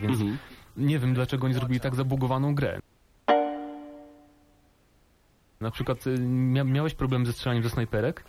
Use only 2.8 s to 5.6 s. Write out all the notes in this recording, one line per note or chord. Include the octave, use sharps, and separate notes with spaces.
D4 A#4 F#5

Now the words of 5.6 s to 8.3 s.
Na przykład y, mia miałeś problem ze strzelaniem ze snajperek?